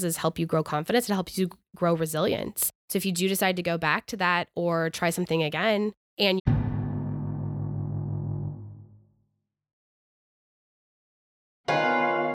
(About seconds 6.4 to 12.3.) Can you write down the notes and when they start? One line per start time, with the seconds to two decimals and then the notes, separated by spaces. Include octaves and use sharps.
6.46 G1 G#2 B3
11.68 D#3 B3 F4 B4 C#5 F5 G#5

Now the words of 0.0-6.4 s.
is help you grow confidence, it helps you grow resilience. So if you do decide to go back to that or try something again, and